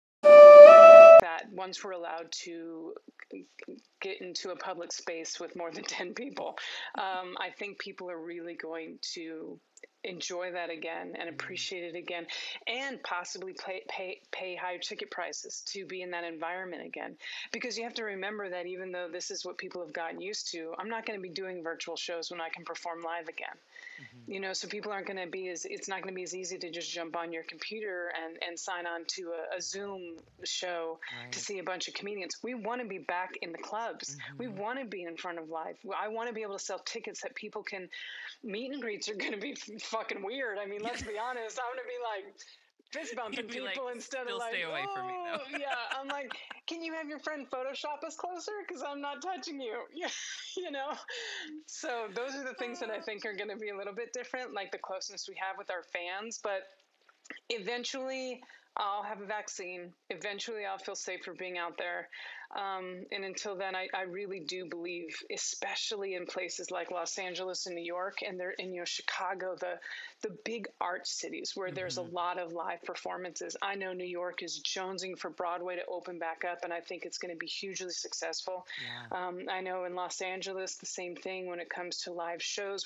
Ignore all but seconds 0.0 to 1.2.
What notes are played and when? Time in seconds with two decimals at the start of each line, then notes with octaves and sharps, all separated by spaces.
0.26 D5
0.67 E5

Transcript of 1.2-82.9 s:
that, once we're allowed to get into a public space with more than 10 people, um, I think people are really going to enjoy that again and mm-hmm. appreciate it again and possibly pay, pay, pay higher ticket prices to be in that environment again because you have to remember that even though this is what people have gotten used to i'm not going to be doing virtual shows when i can perform live again mm-hmm. you know so people aren't going to be as it's not going to be as easy to just jump on your computer and and sign on to a, a zoom show right. to see a bunch of comedians we want to be back in the clubs mm-hmm. we want to be in front of live i want to be able to sell tickets that people can meet and greets are going to be fucking weird. I mean, let's be honest. I'm gonna be like fist bumping people like, instead of like, stay away oh, from me, yeah. I'm like, can you have your friend Photoshop us closer? Because I'm not touching you. Yeah, you know. So those are the things that I think are going to be a little bit different, like the closeness we have with our fans. But eventually, I'll have a vaccine. Eventually, I'll feel safer being out there. Um, and until then, I, I, really do believe, especially in places like Los Angeles and New York, and there in you know Chicago, the the big art cities where mm-hmm. there's a mm-hmm. lot of live performances. I know New York is jonesing for Broadway to open back up, and I think it's going to be hugely successful. Yeah. Um, I know in Los Angeles, the same thing when it comes to live shows,